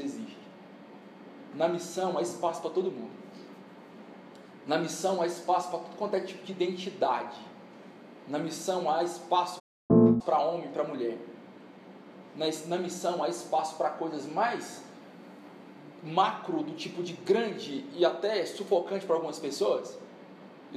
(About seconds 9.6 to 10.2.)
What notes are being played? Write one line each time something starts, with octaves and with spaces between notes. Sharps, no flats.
A#2 F3 A3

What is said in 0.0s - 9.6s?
existe. Na missão há espaço para todo mundo. Na missão há espaço para tudo quanto é tipo de identidade. Na missão há espaço